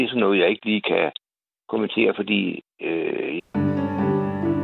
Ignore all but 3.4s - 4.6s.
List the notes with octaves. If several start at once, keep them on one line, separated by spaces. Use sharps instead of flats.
G2 D3
C#4
G2 D3 G4
D3 E4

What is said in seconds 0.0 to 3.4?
er sådan noget, jeg ikke lige kan kommentere, fordi øh,